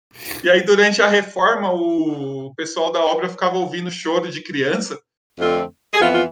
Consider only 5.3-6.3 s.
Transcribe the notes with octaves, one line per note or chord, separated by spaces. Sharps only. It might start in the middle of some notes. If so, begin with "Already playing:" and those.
F2 D3 A3 C4 F4
G#4
F2 E3 B3 F4
F4